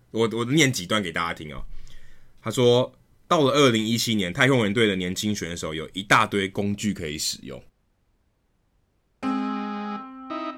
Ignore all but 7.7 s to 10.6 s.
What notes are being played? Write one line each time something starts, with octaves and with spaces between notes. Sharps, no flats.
G#3 C4
D#4 E4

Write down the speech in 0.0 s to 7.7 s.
我我念几段给大家听啊、哦。他说，到了二零一七年，太空人队的年轻选手有一大堆工具可以使用。